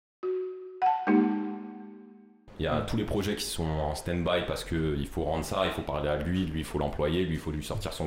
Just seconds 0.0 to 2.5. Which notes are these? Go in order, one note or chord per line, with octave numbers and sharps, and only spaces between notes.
F#4
F#5 A5
G#3 A#3 D#4 G4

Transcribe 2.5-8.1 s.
Il y a tous les projets qui sont en stand-by parce qu'il faut rendre ça, il faut parler à lui, lui il faut l'employer, lui il faut lui sortir son